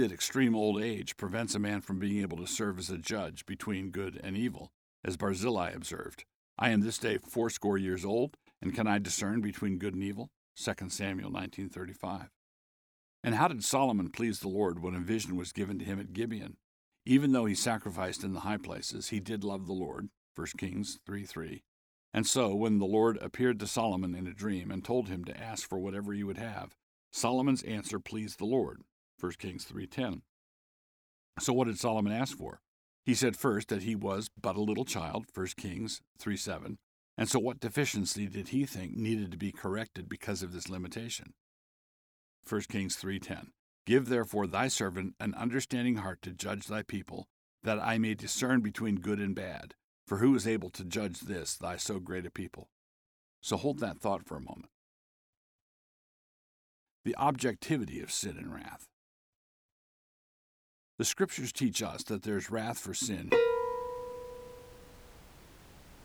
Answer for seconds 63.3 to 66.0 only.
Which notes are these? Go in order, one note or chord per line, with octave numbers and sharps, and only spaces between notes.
A#4 B4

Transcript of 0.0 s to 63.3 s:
that extreme old age prevents a man from being able to serve as a judge between good and evil, as Barzillai observed. I am this day fourscore years old, and can I discern between good and evil? 2 Samuel 19:35. And how did Solomon please the Lord when a vision was given to him at Gibeon? Even though he sacrificed in the high places, he did love the Lord. 1 Kings 3:3. And so, when the Lord appeared to Solomon in a dream and told him to ask for whatever he would have, Solomon's answer pleased the Lord. 1 Kings 3:10. So what did Solomon ask for? He said first that he was but a little child, 1 Kings 3:7. And so what deficiency did he think needed to be corrected because of this limitation? 1 Kings 3:10. Give therefore thy servant an understanding heart to judge thy people, that I may discern between good and bad. For who is able to judge this, thy so great a people? So hold that thought for a moment. The objectivity of sin and wrath. The scriptures teach us that there's wrath for sin,